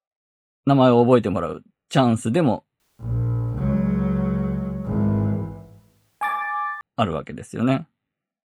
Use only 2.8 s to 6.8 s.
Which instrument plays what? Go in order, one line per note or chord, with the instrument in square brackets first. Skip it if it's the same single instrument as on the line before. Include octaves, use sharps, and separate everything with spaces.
[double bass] A#1
C#2 F#3
G#1 E3
[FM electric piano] G#5 D6 A6